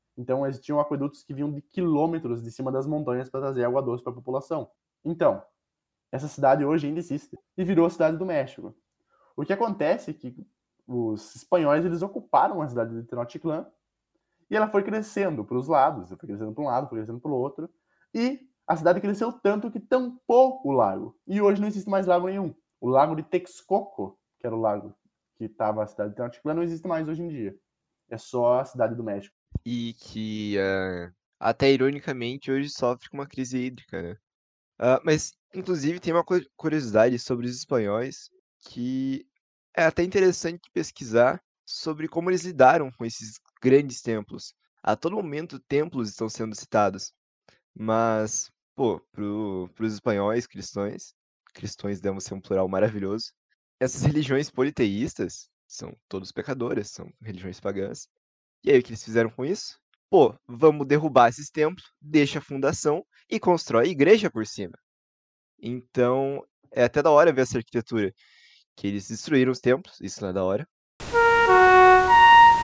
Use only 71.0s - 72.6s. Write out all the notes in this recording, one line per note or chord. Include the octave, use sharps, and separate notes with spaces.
A#4
F#4
A#5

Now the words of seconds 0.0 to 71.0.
Então existiam aquedutos que vinham de quilômetros de cima das montanhas para trazer água doce para a população. Então, essa cidade hoje ainda existe e virou a cidade do México. O que acontece é que os espanhóis eles ocuparam a cidade de Tenochtitlan e ela foi crescendo para os lados, foi crescendo para um lado, foi crescendo para o outro, e a cidade cresceu tanto que tampou o lago. E hoje não existe mais lago nenhum. O lago de Texcoco, que era o lago que estava a cidade de Tenochtitlan, não existe mais hoje em dia. É só a cidade do México. E que, uh, até ironicamente, hoje sofre com uma crise hídrica, né? Uh, mas, inclusive, tem uma curiosidade sobre os espanhóis que é até interessante pesquisar sobre como eles lidaram com esses grandes templos. A todo momento, templos estão sendo citados. Mas, pô, para os espanhóis cristãos, cristãos devem ser um plural maravilhoso, essas religiões politeístas são todos pecadoras, são religiões pagãs. E aí, o que eles fizeram com isso? Pô, vamos derrubar esses templos, deixa a fundação e constrói igreja por cima. Então, é até da hora ver essa arquitetura que eles destruíram os templos, isso não é da hora.